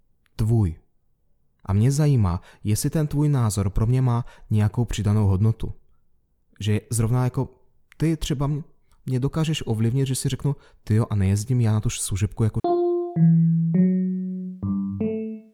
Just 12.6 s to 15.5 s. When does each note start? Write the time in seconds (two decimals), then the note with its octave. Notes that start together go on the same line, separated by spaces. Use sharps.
12.64 F4
13.16 E3
13.74 F#3
14.63 G2
15.01 A3